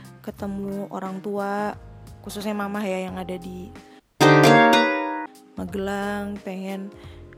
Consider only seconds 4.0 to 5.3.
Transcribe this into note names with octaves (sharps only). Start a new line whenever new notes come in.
D3 D#4 G4 C5
A#3 C#5 F5
B4 A#5